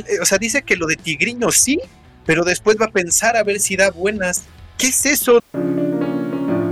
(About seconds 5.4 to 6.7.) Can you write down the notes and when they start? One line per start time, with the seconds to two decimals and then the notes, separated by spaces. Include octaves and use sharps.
5.54 C#3 F3 D4
5.78 D4
5.92 A#3
6.01 C#4
6.33 C#4
6.48 A2 F3 D4